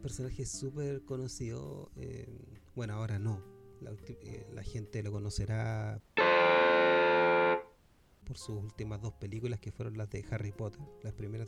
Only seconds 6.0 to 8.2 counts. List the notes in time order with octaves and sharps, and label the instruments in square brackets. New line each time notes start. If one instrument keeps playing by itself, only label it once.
[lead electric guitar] A4 C5